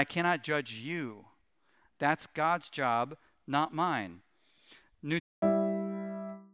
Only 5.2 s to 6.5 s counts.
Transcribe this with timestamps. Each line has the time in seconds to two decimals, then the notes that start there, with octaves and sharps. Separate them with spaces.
5.42 G3 E4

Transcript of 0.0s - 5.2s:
cannot judge you. That's God's job, not mine. New